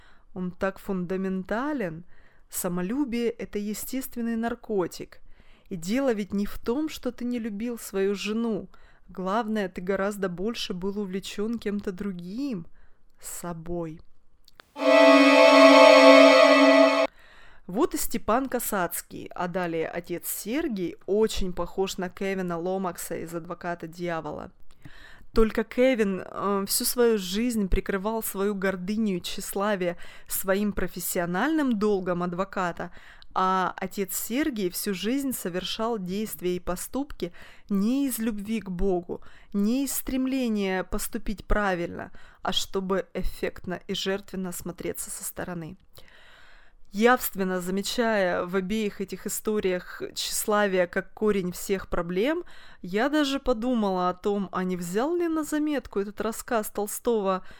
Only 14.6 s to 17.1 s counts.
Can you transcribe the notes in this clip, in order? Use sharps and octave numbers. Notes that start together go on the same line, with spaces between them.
C#4 D4 C5 D#5 E5 C#6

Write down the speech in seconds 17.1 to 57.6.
Вот и Степан Касацкий, а далее отец Сергий, очень похож на Кевина Ломакса из «Адвоката дьявола». Только Кевин э, всю свою жизнь прикрывал свою гордыню и тщеславие своим профессиональным долгом адвоката, а отец Сергий всю жизнь совершал действия и поступки не из любви к Богу, не из стремления поступить правильно, а чтобы эффектно и жертвенно смотреться со стороны. Явственно замечая в обеих этих историях тщеславие как корень всех проблем, я даже подумала о том, а не взял ли на заметку этот рассказ Толстого